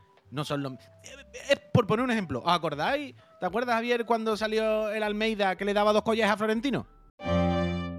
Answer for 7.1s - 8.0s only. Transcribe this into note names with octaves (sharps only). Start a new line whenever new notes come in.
F2 F3 C4 D5 G5
D5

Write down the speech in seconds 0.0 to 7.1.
no son los... Es por poner un ejemplo, ¿os acordáis? ¿Te acuerdas, Javier, cuando salió el Almeida que le daba dos collas a Florentino?